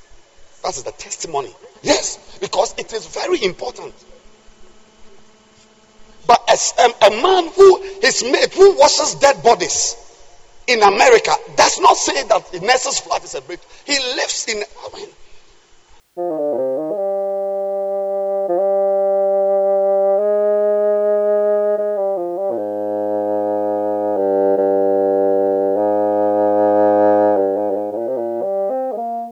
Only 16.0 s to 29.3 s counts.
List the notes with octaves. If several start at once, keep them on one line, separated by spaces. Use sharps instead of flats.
F3
D#3
D3
A#2
C3
D#3
G#3
G3
F3
G3
G#3
G#3
G3
F3
G3
A#2
G#2
G2
G2
G#2
G2
G#2
G2
G#2
G#2
A#2
C3
A#2
G3
C4
G#3
A#3